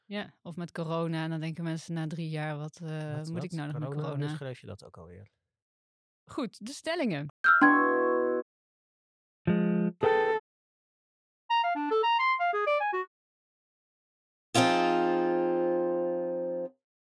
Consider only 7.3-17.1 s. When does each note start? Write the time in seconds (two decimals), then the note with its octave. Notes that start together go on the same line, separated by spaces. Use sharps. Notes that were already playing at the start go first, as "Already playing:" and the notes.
7.44 E5 E6 F6 G6
7.62 B2 D4 E4 G5 C6 C#6 G#6
9.47 F3 G#3
10.03 G#4 A4 B4 G5
11.50 A#5
11.64 F5
11.76 D4
11.91 A4
12.03 A#5
12.19 C6
12.40 F5
12.53 G#4
12.67 D5
12.80 G#5
12.93 F#4
14.54 F3 C4 D#4 F4 G#4